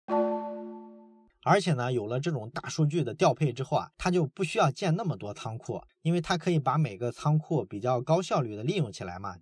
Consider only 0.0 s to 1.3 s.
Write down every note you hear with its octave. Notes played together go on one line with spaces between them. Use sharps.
A3 F4 D5 A5